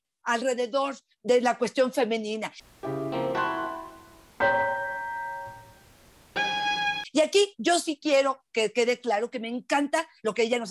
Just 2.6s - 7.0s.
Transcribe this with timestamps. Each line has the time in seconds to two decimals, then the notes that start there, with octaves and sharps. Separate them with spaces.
2.83 C#3 E4 G4
3.12 F3 A#3 C4
3.35 E4 F#4 G5 A5 C6 F#6
4.40 C#5 G5 A#5 G6 B6
6.36 G#5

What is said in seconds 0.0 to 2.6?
alrededor de la cuestión femenina.